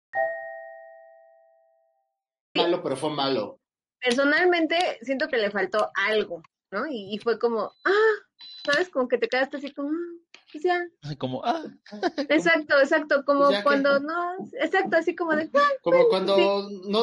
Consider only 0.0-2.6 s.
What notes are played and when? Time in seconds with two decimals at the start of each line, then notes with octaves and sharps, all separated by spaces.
0.13 E5 G5 A#6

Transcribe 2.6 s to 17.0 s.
malo, pero fue malo. personalmente siento que le faltó algo, ¿no? Y, y fue como, ah, ¿sabes? Como que te quedaste así como, ah, pues ya. Como, ah, Exacto, exacto, como Pues que- cuando no, exacto, así como de, ah, Como cuando no